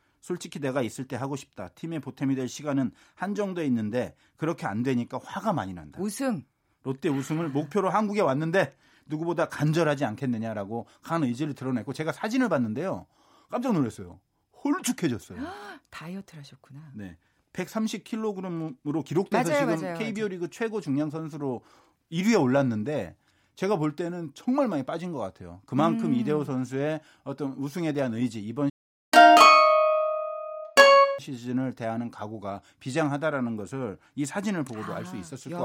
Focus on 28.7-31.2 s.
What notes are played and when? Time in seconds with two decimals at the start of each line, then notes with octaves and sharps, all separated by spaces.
29.13 D#4 F5
29.37 D#5 E5 C#6
30.77 C#5 C#6